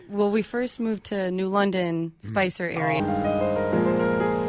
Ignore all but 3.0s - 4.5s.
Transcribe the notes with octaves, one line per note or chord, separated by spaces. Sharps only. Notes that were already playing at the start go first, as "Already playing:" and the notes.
Already playing: G2 D#3 G#3 G5
F5
D#5
C5
A#4
A#2 F3 G#3 A#4
C5
A#4
G#4